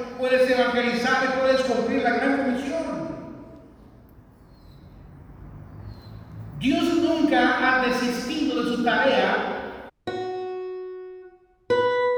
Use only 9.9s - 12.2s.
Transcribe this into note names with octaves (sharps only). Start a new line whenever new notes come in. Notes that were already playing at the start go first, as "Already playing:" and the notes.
F#4
B4